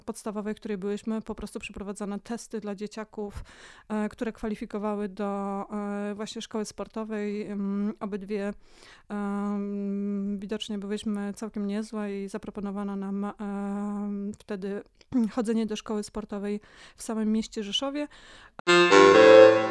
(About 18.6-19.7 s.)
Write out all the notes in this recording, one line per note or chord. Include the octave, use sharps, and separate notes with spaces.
F3
G2
A2 C5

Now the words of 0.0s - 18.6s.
podstawowej, w której byliśmy, po prostu przeprowadzano testy dla dzieciaków, e, które kwalifikowały do e, właśnie szkoły sportowej. Mm, obydwie widocznie byliśmy całkiem niezłe i zaproponowano nam wtedy chodzenie do szkoły sportowej w samym mieście Rzeszowie.